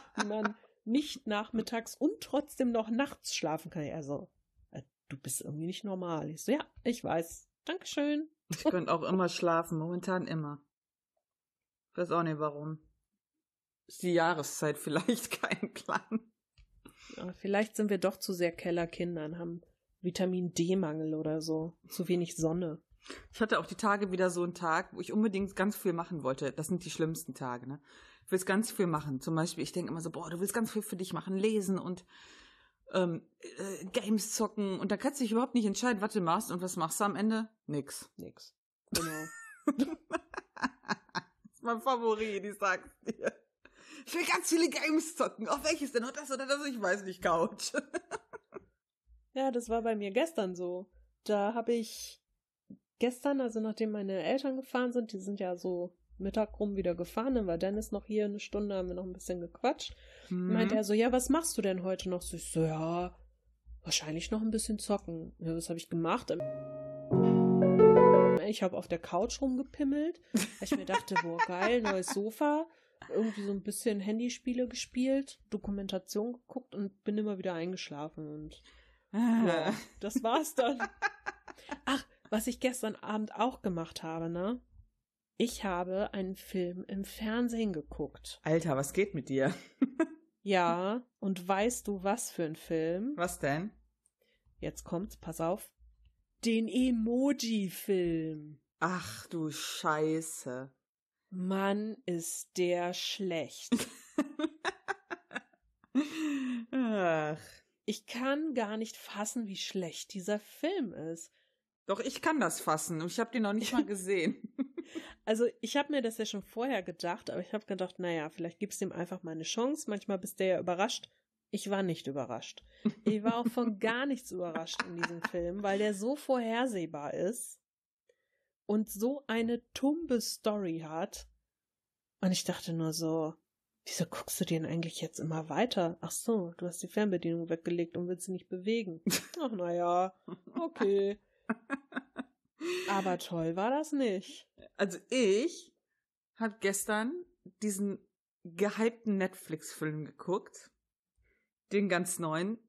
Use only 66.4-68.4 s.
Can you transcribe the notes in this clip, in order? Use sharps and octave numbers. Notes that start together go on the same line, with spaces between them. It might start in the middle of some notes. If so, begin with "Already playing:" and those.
Already playing: C#3 D#5
C#3 F#3 A#3
C#5
A4
B4
C#5